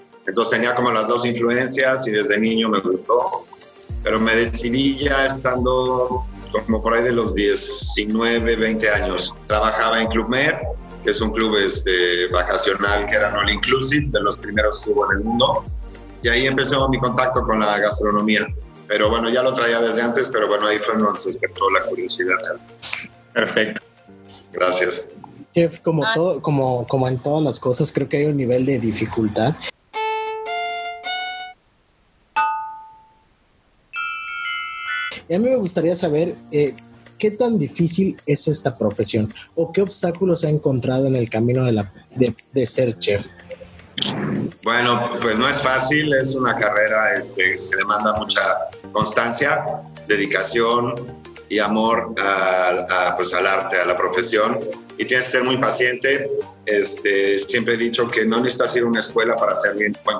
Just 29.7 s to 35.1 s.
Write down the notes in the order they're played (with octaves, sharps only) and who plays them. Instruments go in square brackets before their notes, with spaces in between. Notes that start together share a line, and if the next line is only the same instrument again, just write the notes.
[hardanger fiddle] A4
F5
F#5
[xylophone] A5 D#6 F#6
[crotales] E6 F6 D7 E7
C#7
C7 F#7
E6 F#6 A6 B6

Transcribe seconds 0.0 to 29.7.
Entonces tenía como las dos influencias y desde niño me gustó, pero me decidí ya estando como por ahí de los 19, 20 años. Trabajaba en Club Med, que es un club este, vacacional que era all inclusive, de los primeros que hubo en el mundo. Y ahí empezó mi contacto con la gastronomía. Pero bueno, ya lo traía desde antes, pero bueno, ahí fue donde se despertó la curiosidad. Perfecto. Gracias. Chef, como, ah. todo, como, como en todas las cosas, creo que hay un nivel de dificultad.